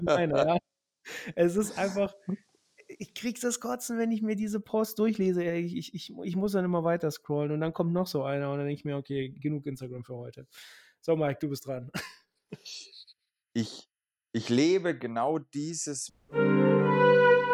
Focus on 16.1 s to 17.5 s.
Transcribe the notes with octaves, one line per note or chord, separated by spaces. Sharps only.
D3 G3 C4 A#4
B4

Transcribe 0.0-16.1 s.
meine. Ja? Es ist einfach, ich krieg's das Kotzen, wenn ich mir diese Post durchlese. Ich, ich, ich, ich muss dann immer weiter scrollen und dann kommt noch so einer und dann denke ich mir, okay, genug Instagram für heute. So, Mike, du bist dran. Ich, ich lebe genau dieses